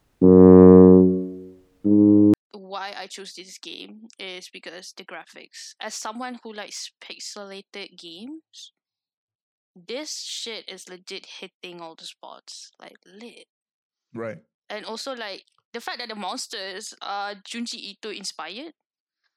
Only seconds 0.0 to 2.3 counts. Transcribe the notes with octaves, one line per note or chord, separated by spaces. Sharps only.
F#2
G#2